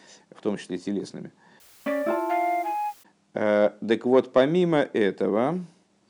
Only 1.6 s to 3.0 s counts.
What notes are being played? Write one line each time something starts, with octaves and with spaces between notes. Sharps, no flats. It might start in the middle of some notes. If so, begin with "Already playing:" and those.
C#4 D5
E4 F4 A5
F5
G#5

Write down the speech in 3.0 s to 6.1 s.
Э, так вот, помимо этого,